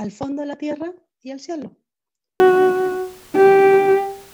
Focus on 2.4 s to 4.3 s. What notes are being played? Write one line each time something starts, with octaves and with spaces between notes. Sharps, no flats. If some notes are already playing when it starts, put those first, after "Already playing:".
Already playing: F#4
G4